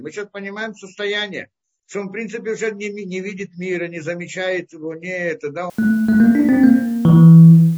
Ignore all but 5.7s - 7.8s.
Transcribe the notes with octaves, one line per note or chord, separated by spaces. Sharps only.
A3
A3
A#3
D4
C4
A#3
E3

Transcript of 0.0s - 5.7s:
Мы сейчас понимаем состояние, что он, в принципе, уже не, не видит мира, не замечает его, не это, да,